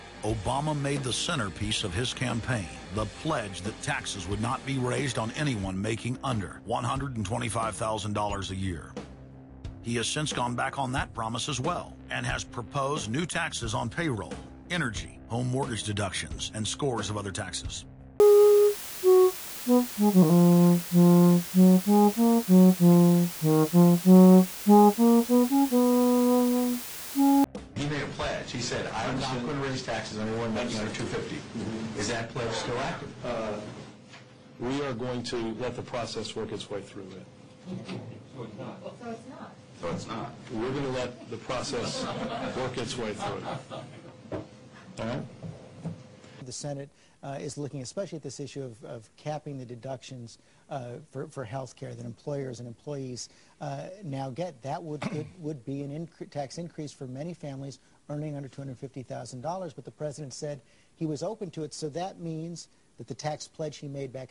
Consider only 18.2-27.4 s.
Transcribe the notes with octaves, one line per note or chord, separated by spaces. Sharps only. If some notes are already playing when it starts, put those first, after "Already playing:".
Already playing: G#4
F#4
B3
G#3
F#3
D#3
F3
F3
F#3
G#3
A#3
F#3
F3
D#3
F3
F#3
G#3
A#3
B3
C#4
B3
C#4